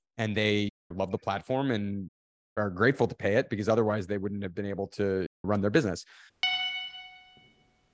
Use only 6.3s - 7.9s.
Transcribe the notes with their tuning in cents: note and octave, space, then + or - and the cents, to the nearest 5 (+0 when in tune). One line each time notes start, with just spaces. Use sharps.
F#5 +0